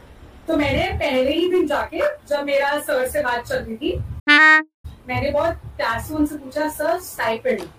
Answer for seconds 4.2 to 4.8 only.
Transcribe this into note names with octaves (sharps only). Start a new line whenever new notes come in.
D4
D#4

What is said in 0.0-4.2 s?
तो मैंने पहले ही दिन जाके जब मेरा सर से बात चल रही थी,